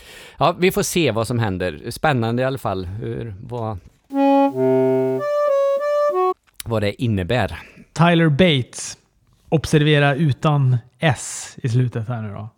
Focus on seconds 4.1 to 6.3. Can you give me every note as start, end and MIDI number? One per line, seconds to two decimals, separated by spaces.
4.12 4.45 61
4.51 5.17 48
5.19 5.47 74
5.48 5.76 73
5.79 6.09 74
6.12 6.30 66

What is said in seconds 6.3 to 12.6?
vad det innebär. Tyler Bates. Observera utan S i slutet här nu då.